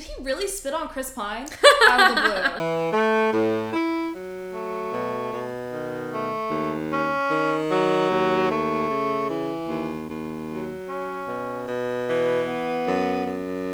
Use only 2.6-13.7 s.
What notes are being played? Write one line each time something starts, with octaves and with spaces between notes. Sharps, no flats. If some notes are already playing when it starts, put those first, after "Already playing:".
Already playing: E3
A3
A2
E4
F#3
A3
B2
B2
D#3
A3
D#2
C#4
D#3
F#3
D#2
A3
C#3
E3
D#2
D#2
F#3
C#4
B2
B2
E3
B3
F#2
F#2